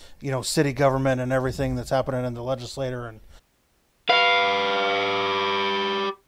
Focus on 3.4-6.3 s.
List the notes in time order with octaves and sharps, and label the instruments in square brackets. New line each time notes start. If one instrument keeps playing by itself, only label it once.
[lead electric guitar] G4 B4 [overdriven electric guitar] F5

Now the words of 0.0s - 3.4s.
you know city government and everything that's happening in the legislature and